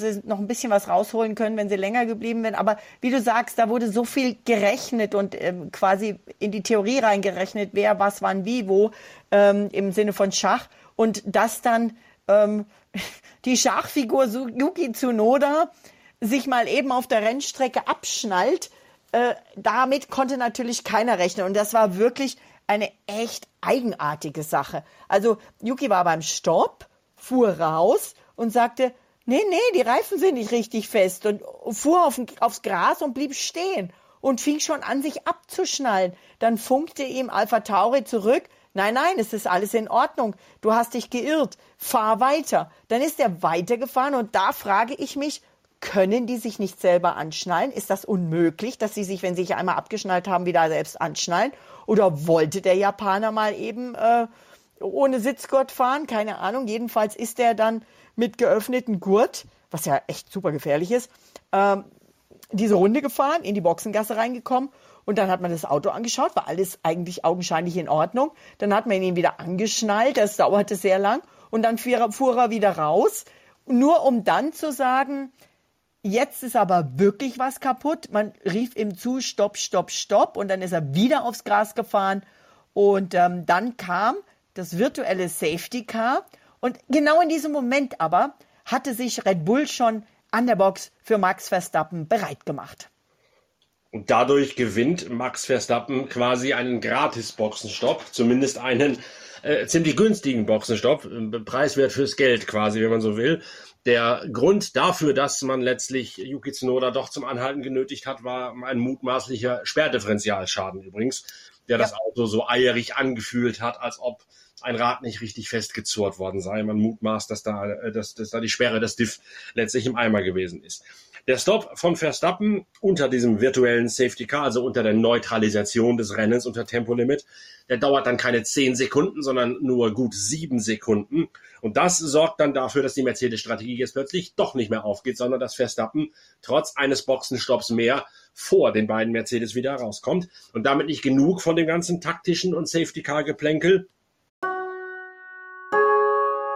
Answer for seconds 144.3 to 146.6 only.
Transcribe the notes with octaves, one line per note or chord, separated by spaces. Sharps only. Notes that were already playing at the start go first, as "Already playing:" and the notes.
F#4
G#4 C#5